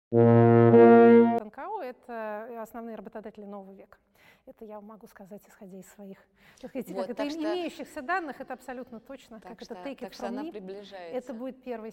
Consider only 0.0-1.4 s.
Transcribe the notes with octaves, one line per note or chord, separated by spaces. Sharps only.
A#2
A#3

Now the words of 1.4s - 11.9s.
НКО, это основные работодатели нового века. Это я могу сказать, исходя из своих так сказать, вот, как это, что, имеющихся данных, это абсолютно точно. Так как что, это take так it from она me. приближается. Это будет первый